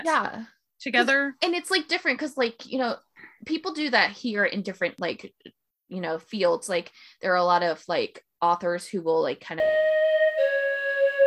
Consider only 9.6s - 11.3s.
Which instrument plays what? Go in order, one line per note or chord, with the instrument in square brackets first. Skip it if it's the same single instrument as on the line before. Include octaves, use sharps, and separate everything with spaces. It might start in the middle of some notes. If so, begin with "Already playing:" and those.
Already playing: [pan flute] D#5
C#5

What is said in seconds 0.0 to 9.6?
yeah. together. and it's like different because like you know people do that here in different like you know fields like there are a lot of like authors who will like kind